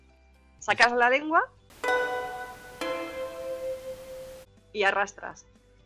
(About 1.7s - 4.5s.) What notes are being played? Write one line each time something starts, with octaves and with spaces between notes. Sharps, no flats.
B4 F#5
E4 C5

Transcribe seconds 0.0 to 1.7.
Sacas la lengua